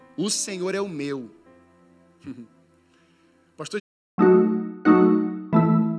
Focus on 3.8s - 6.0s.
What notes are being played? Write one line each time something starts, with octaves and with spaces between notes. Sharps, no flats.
F#3 A3 D#4 F#4
F#3 A3 D#4 F#4
E3 A3 E4